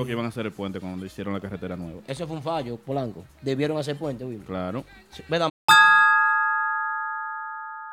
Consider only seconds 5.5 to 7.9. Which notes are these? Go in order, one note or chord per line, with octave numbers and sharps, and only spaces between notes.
A5 D#6 F6 G#6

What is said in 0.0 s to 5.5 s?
que iban a hacer el puente cuando hicieron la carretera nueva. Eso fue un fallo, Polanco. Debieron hacer puente, Wilmer. Claro. Sí, ¿Verdad,